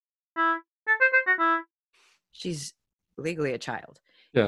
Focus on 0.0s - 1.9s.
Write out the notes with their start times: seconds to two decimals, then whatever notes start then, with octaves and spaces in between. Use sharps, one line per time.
0.37 E4
0.88 A4
1.01 C5
1.13 C5
1.27 F#4
1.39 E4